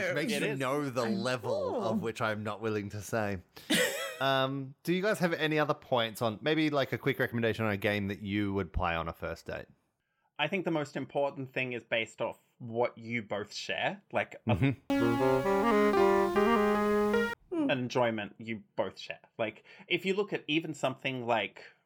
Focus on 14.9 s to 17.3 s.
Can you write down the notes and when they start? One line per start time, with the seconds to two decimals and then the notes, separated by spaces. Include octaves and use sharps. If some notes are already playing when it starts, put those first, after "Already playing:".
Already playing: C#4
15.01 A#2
15.20 C3
15.45 G3
15.63 A#3
15.72 G#3
15.93 G4
15.97 G3 F4
16.35 G#3 G4
16.47 A#3
16.56 G#3
16.75 G#4
17.13 A#4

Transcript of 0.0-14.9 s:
know. Which makes It you is. know the level know. of which I'm not willing to say. um, do you guys have any other points on maybe like a quick recommendation on a game that you would play on a first date? I think the most important thing is based off what you both share, like a-